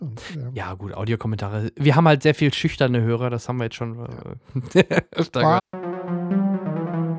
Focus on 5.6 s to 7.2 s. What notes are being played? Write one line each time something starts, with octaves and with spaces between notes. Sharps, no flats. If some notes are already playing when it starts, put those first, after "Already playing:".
F#3
F3
F#3
F3
G3
F#3
D#3
E3
F3
E3